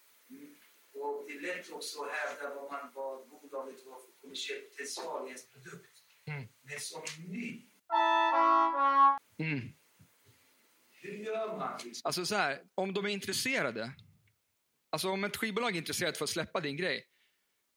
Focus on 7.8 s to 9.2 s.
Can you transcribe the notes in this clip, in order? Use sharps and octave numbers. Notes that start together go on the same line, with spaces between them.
E4 E5 A5 A#5
C#4 E4
C#4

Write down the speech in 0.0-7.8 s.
Mm. Och det är lätt också att hävda vad, man, vad bolaget har för kommersiell potential i ens produkt. Mm. Men som ny,